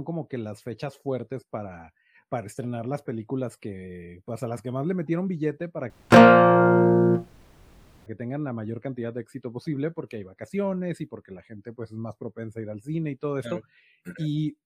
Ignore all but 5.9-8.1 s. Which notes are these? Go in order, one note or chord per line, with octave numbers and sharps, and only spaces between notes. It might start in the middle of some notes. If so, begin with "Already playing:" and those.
A#2 F3 A#3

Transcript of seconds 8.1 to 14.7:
que tengan la mayor cantidad de éxito posible porque hay vacaciones y porque la gente pues es más propensa a ir al cine y todo esto. Y